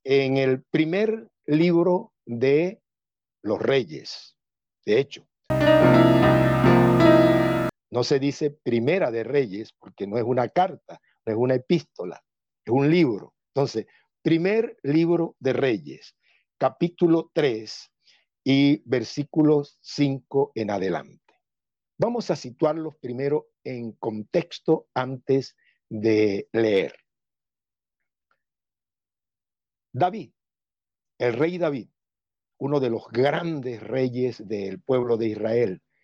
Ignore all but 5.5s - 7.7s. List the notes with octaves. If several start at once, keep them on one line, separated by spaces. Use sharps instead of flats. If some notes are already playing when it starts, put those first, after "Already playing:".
Already playing: C2 D#4
D4
D#4
C3 F3 A#3
E4
C2 D#4
C3 F3 A#3
E4
D#4